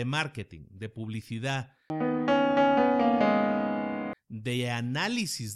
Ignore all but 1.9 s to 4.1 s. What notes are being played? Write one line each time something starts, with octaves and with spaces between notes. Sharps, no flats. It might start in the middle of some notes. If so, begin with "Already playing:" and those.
Already playing: D#3
B3
C#4
C#4
B3
A#3
G#3